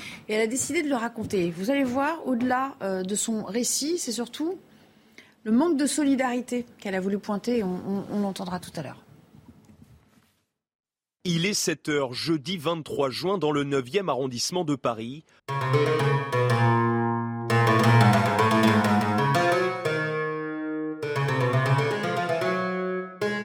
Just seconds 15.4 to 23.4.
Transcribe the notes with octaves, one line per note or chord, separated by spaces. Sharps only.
C#3
C3
D3
D#3
C#3
B2
A#2
A#2
A2
B2
A#2
G#2
G2
G#2
A2
A2
A2
G#2
G#2
G#2
C#3
F3
F#3
D#3
D3
C#3
C3
B2
C3
C#3
D3
G#3
F3
F3
E3
F#3
G#3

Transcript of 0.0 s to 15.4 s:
et elle a décidé de le raconter. Vous allez voir, au-delà euh, de son récit, c'est surtout le manque de solidarité qu'elle a voulu pointer. On, l'entendra tout à l'heure. Il est 7 heures, jeudi 23 juin, dans le 9e arrondissement de Paris,